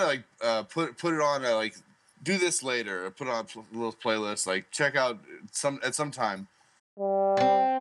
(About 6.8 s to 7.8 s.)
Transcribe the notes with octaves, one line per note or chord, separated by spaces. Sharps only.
G3
B3 C4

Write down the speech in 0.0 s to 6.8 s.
of like uh put put it on a like do this later put on a little playlist like check out some at some time